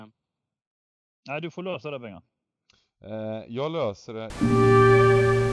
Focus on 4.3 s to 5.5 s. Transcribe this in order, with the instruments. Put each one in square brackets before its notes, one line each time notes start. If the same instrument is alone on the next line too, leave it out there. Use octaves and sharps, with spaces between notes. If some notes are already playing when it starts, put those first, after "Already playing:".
[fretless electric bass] A#2 A#3 D4 [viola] G4 D5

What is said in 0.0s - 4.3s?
det... Nej, du får lösa det Bengan. Eh, jag löser det.